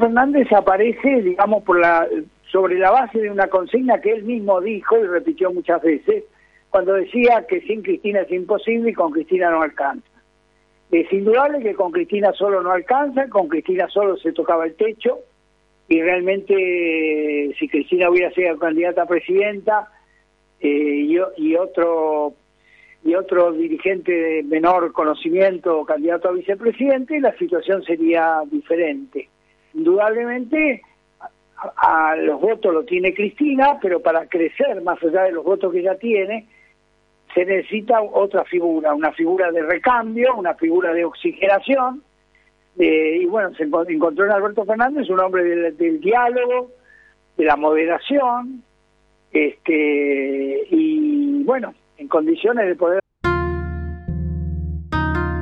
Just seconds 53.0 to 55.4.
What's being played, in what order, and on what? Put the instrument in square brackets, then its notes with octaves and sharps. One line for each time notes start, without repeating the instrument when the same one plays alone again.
[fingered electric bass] D#2 C#3 F3 [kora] F4
[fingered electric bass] D#2 C#3 F3
[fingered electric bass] D#2 C#3 F3 [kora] D#4
[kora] F4